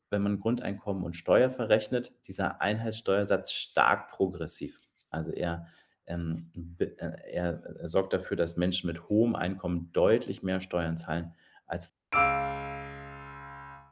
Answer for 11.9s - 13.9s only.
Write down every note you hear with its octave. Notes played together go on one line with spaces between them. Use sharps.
C#2 F5 D6 E6 D7